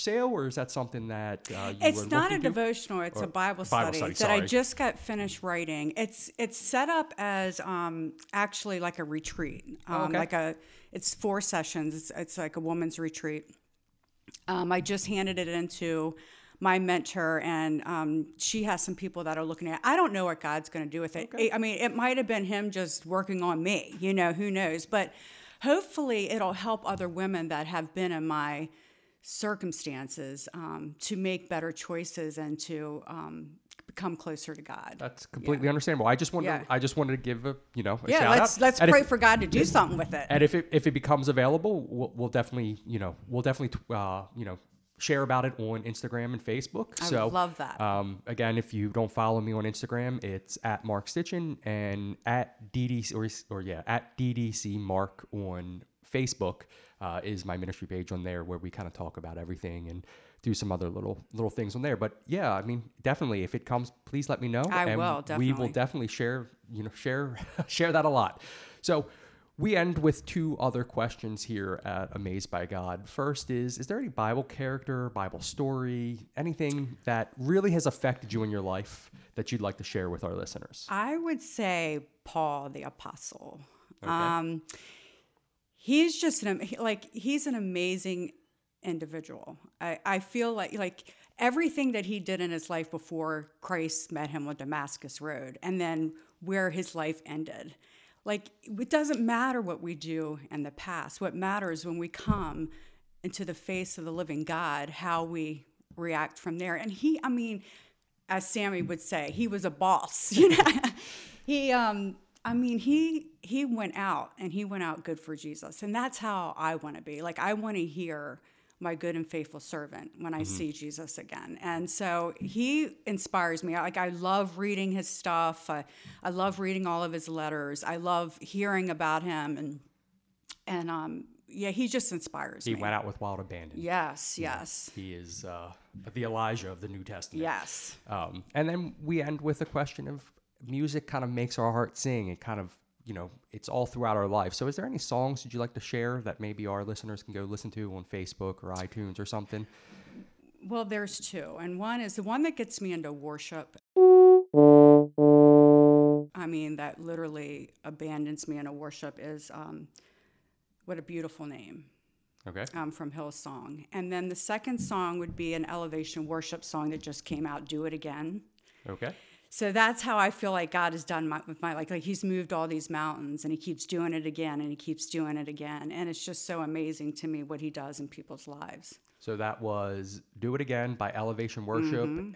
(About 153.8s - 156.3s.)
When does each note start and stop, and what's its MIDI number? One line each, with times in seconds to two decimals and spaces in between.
153.97 154.36 66
154.55 154.99 50
155.19 156.19 50